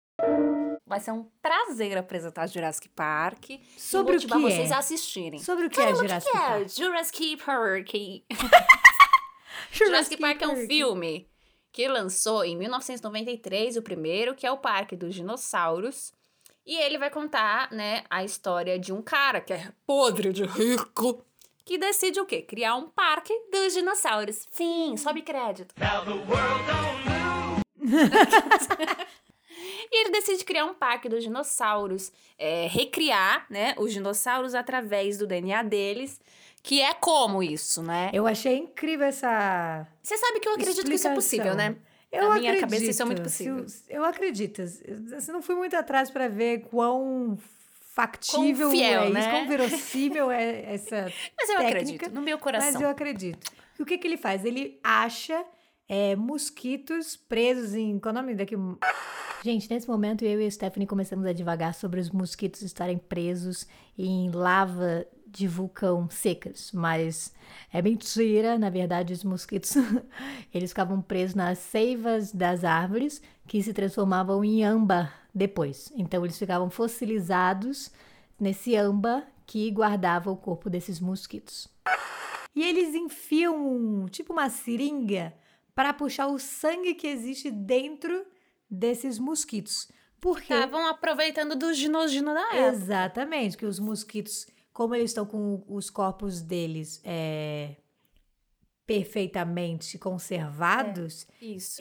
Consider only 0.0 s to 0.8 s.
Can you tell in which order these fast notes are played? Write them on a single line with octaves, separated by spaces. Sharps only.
E5 A#4 D4 D#4